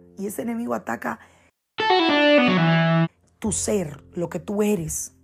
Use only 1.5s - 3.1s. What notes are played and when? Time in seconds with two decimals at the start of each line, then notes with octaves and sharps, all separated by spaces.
1.80 A4
1.90 F#4
2.00 E4
2.09 D4
2.38 B3
2.48 F#3
2.57 E3